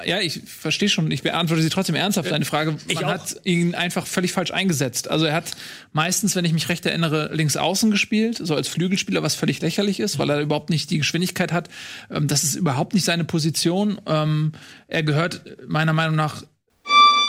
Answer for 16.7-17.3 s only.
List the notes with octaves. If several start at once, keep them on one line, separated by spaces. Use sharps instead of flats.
D6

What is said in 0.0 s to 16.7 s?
Ja, ich verstehe schon. Ich beantworte sie trotzdem ernsthaft deine Frage. ich Man auch. hat ihn einfach völlig falsch eingesetzt. Also er hat meistens, wenn ich mich recht erinnere, links außen gespielt, so als Flügelspieler, was völlig lächerlich ist, weil er überhaupt nicht die Geschwindigkeit hat. Ähm, das ist überhaupt nicht seine Position. Ähm, er gehört meiner Meinung nach